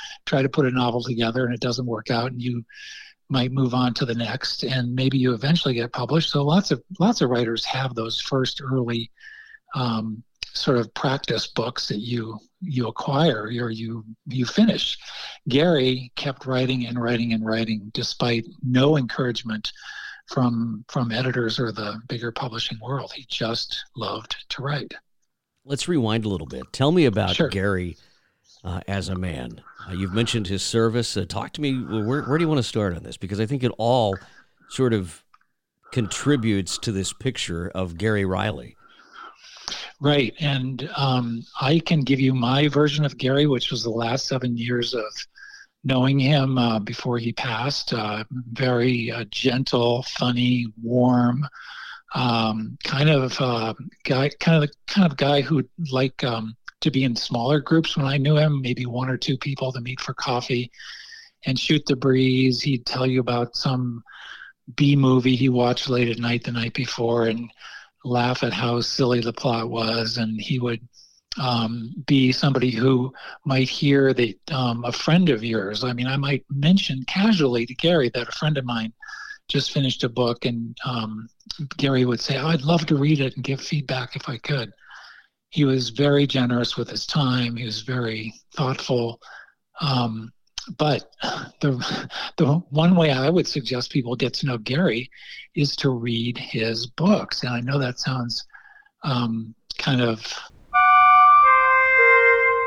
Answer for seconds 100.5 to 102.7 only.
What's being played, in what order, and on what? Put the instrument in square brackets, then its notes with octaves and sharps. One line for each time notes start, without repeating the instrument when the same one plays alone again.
[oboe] F#5 [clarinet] D6
[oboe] C5
[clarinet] A#4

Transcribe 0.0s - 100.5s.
try to put a novel together and it doesn't work out and you might move on to the next and maybe you eventually get published. So lots of lots of writers have those first early um, sort of practice books that you you acquire or you you finish. Gary kept writing and writing and writing despite no encouragement from from editors or the bigger publishing world. He just loved to write Let's rewind a little bit. Tell me about sure. Gary uh, as a man. Uh, you've mentioned his service. Uh, talk to me. Where, where do you want to start on this? Because I think it all sort of contributes to this picture of Gary Reilly. Right. And um, I can give you my version of Gary, which was the last seven years of knowing him uh, before he passed. Uh, very uh, gentle, funny, warm, um, kind of uh, guy, kind of the kind of guy who'd like um, to be in smaller groups when I knew him, maybe one or two people to meet for coffee and shoot the breeze. He'd tell you about some B movie he watched late at night the night before and laugh at how silly the plot was. And he would um, be somebody who might hear that um, a friend of yours. I mean, I might mention casually to Gary that a friend of mine just finished a book, and um, Gary would say, oh, I'd love to read it and give feedback if I could. He was very generous with his time, he was very thoughtful. Um, but the, the one way I would suggest people get to know Gary is to read his books. And I know that sounds um, kind of